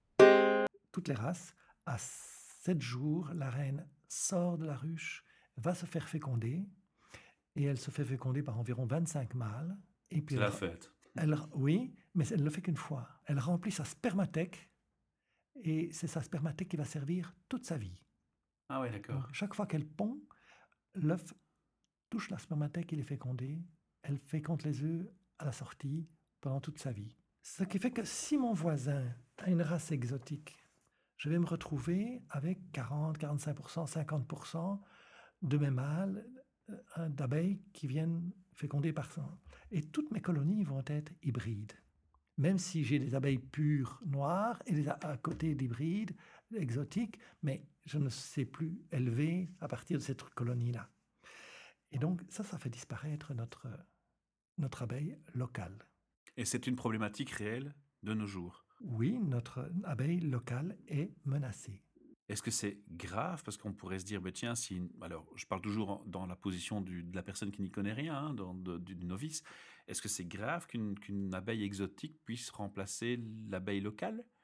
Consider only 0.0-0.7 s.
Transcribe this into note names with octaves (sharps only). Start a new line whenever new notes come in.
G#3 C4 G4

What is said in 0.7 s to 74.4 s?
toutes les races, à sept jours, la reine sort de la ruche, va se faire féconder, et elle se fait féconder par environ 25 mâles. Et puis C'est la fête. Elle, oui, mais elle ne le fait qu'une fois. Elle remplit sa spermathèque, et c'est sa spermathèque qui va servir toute sa vie. Ah oui, d'accord. Chaque fois qu'elle pond, l'œuf touche la spermatèque, il est fécondé, elle féconde les œufs à la sortie pendant toute sa vie. Ce qui fait que si mon voisin a une race exotique, je vais me retrouver avec 40, 45%, 50% de mes mâles euh, d'abeilles qui viennent féconder par sang. Et toutes mes colonies vont être hybrides. Même si j'ai des abeilles pures noires et des à côté d'hybrides exotiques, mais je ne sais plus élever à partir de cette colonie-là. Et donc ça, ça fait disparaître notre, notre abeille locale. Et c'est une problématique réelle de nos jours. Oui, notre abeille locale est menacée. Est-ce que c'est grave? Parce qu'on pourrait se dire, bah, tiens, si. Alors, je parle toujours dans la position de la personne qui n'y connaît rien, hein, dans, du novice. Est-ce que c'est grave qu'une abeille exotique puisse remplacer l'abeille locale?